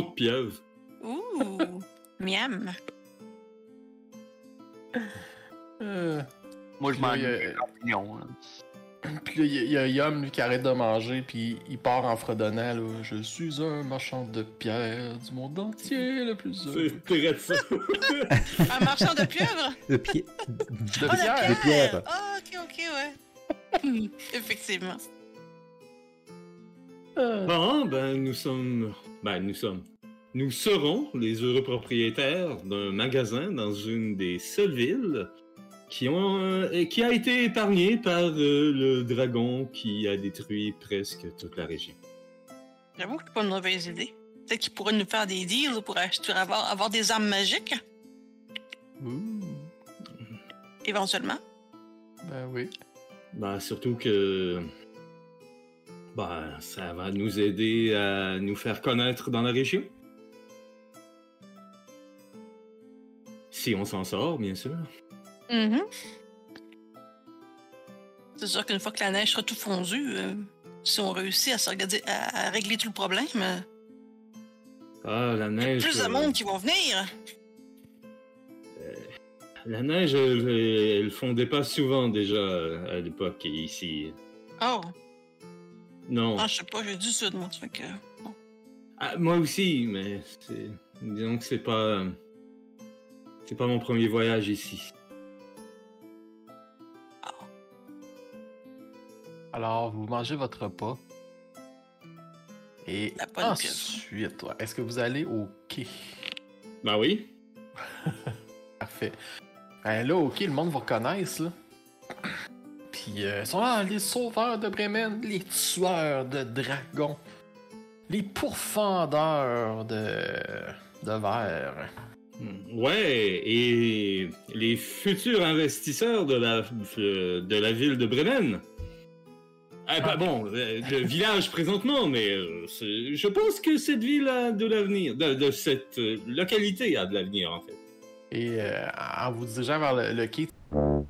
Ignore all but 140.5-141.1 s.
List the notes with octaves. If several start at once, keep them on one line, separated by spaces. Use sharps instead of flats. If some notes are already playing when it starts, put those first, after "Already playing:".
D2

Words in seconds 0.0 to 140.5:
de pieuvre. Ouh. Miam. Euh, Moi, je champignons. là. puis là, il y a- il y, a Yum lui, qui arrête de manger, puis il part en fredonnant là, Je suis un marchand de pierre du monde entier, le plus heureux. C'est très ça. Un marchand de pieuvre? De. De Oh, la pierre. De pierre. Ah, ok, ok, ouais. Effectivement. Euh, Bon, ben, nous sommes. Ben, nous sommes. Nous serons les heureux propriétaires d'un magasin dans une des seules villes qui, ont, euh, et qui a été épargnée par euh, le dragon qui a détruit presque toute la région. J'avoue que c'est pas une mauvaise idée. Peut-être qu'il pourrait nous faire des deals pour acheter, avoir, avoir des armes magiques, ouh, éventuellement. ben oui. Ben, surtout que. Ben, ça va nous aider à nous faire connaître dans la région. Si on s'en sort, bien sûr. Mhm. C'est sûr qu'une fois que la neige sera tout fondue, euh, si on réussit à, s'organiser- à, à régler tout le problème, euh, Ah, la neige. plus de euh, monde qui vont venir. La neige, elle, elle fondait pas souvent déjà à l'époque ici. Oh, Non. ah, je sais pas, j'ai du sud, moi. ça fait que... Ah, moi aussi, mais c'est... disons que c'est pas. C'est pas mon premier voyage ici. Alors, vous mangez votre repas. Et La ensuite, ouais, est-ce que vous allez au quai? Bah oui. Parfait. Ben là, ok, le monde vous reconnaisse, là. Puis, euh, ils sont là, les sauveurs de Bremen, les tueurs de dragons, les pourfendeurs de, de verre. Hmm, Ouais, et les futurs investisseurs de la, de la ville de Bremen. Ah, bah bon, le, village présentement, mais euh, je pense que cette ville a de l'avenir, de, de cette euh, localité a de l'avenir en fait. Et euh, en vous dirigeant vers le, le quai,